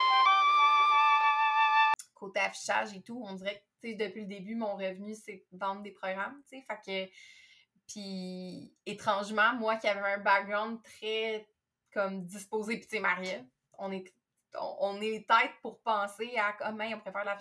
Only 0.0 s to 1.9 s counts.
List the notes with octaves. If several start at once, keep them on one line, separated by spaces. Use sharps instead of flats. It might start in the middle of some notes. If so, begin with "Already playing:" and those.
Already playing: C6
G5
G5 D6
A5
A5
D6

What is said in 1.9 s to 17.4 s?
Côté affichage et tout, on dirait que depuis le début, mon revenu, c'est vendre des programmes, tu sais, fait que puis étrangement, moi qui avais un background très comme disposé, puis tu sais, on est on, est tête pour penser à comment on préfère